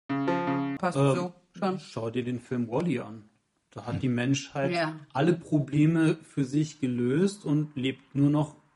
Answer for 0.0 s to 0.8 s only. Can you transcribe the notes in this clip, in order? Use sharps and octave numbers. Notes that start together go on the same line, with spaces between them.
C#3
F3
C#3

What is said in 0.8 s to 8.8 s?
Passt Ähm, so, schon. Schau dir den Film Wally an. Da hat die Menschheit Ja. alle Probleme für sich gelöst und lebt nur noch